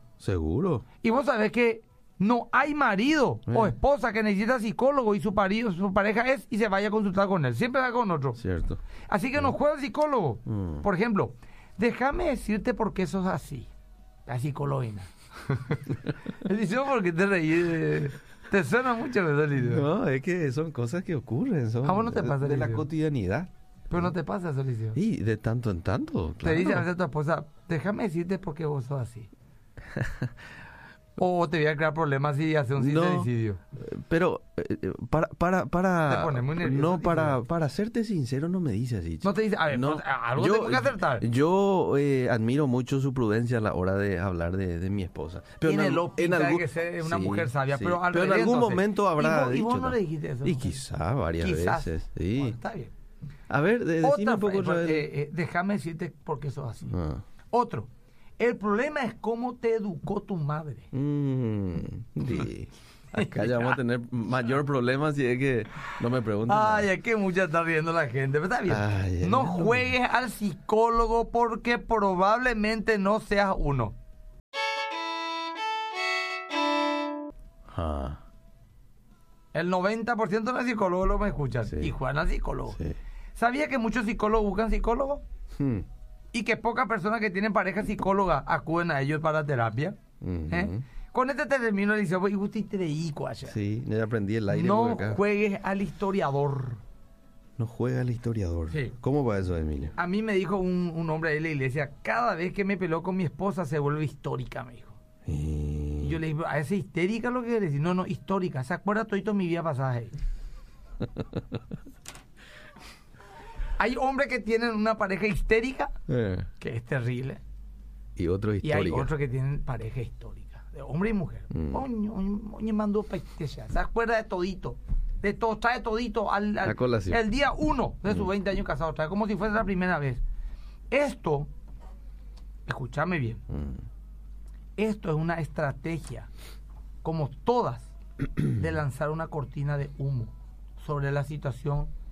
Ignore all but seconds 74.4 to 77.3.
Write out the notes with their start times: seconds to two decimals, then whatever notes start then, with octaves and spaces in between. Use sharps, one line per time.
74.54 A4 C#5
74.90 E4
75.57 A4
75.93 F#4 E5
76.49 D4 E4